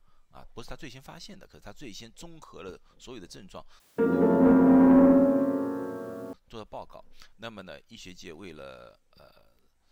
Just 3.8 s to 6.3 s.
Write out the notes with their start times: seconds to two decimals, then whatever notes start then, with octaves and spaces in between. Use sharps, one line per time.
3.98 F#1 F2 C#3 A#3
4.21 A3
4.40 C4
4.45 A#3
4.67 C4
4.80 C4
4.90 C#4